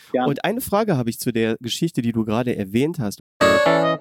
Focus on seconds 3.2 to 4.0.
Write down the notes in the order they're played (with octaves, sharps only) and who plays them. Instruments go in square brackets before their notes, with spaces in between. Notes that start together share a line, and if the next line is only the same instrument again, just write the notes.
[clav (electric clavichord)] F#2 A2 D#5 [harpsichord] D4 [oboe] C#5
[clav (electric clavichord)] E3 C#4 [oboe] A4
[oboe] D#5